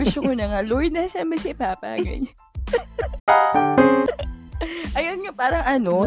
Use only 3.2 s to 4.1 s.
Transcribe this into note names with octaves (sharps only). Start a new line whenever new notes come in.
D#5 F5 F#5 G#5 A#5 B5
D3 G4 G5
C4 C#4 G#4 C5